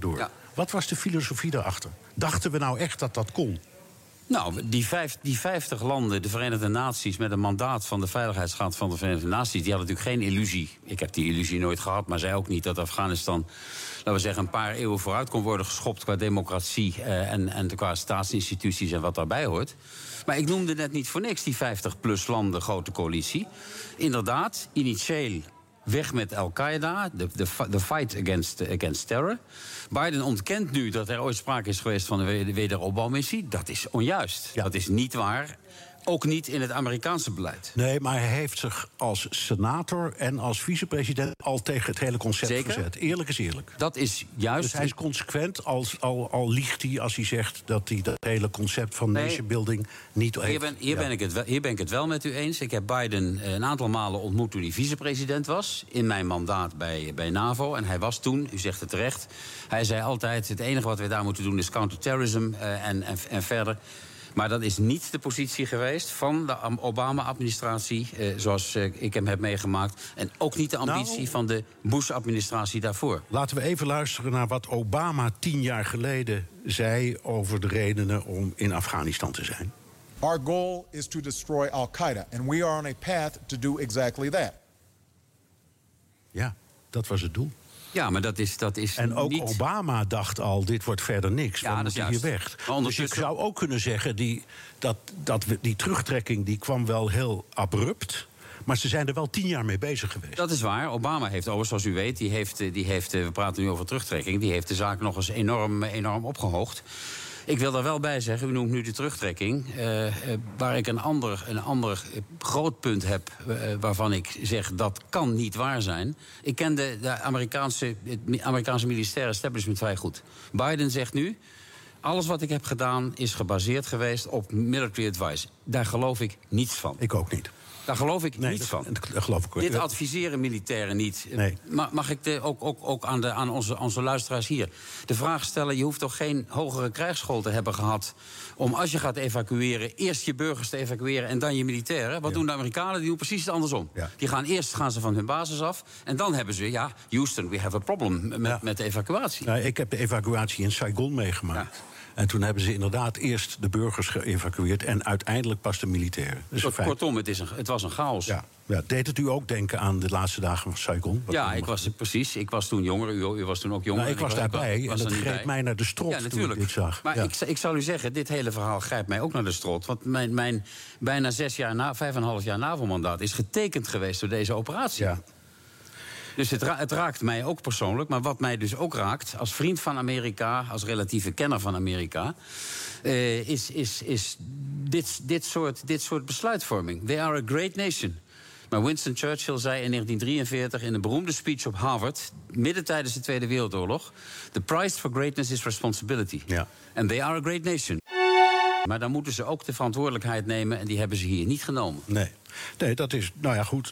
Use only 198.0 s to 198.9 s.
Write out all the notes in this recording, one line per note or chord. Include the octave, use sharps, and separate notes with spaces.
F#4 F#5 A5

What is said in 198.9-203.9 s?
Maar dan moeten ze ook de verantwoordelijkheid nemen... en die hebben ze hier niet genomen. Nee. nee, dat is, nou ja, goed.